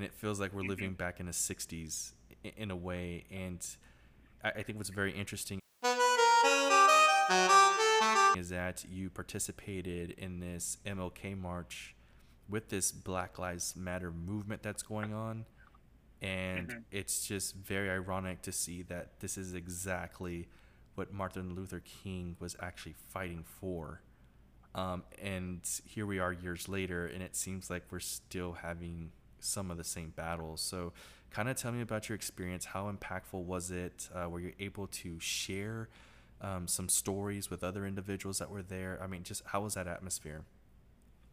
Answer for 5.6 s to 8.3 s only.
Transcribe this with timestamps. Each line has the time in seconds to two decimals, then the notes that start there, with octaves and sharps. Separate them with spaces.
5.83 B3
5.98 B4
6.17 A#4
6.44 C#4
6.70 G4
6.88 D#5
7.08 G5
7.29 F#3
7.49 G4
7.78 A4
8.00 A3
8.15 G4